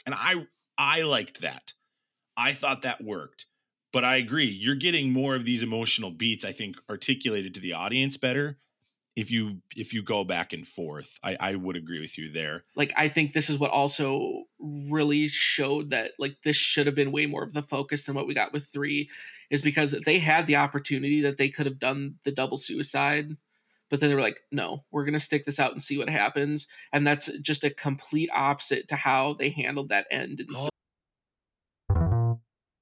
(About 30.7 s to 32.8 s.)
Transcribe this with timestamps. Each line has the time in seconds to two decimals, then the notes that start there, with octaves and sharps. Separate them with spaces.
31.90 G2
31.95 E2
32.01 E3
32.06 F#2
32.11 A#2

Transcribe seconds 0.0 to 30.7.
And I I liked that. I thought that worked. But I agree, you're getting more of these emotional beats, I think, articulated to the audience better if you if you go back and forth. I, I would agree with you there. Like I think this is what also really showed that like this should have been way more of the focus than what we got with three, is because they had the opportunity that they could have done the double suicide but then they were like no we're going to stick this out and see what happens and that's just a complete opposite to how they handled that end in Oh,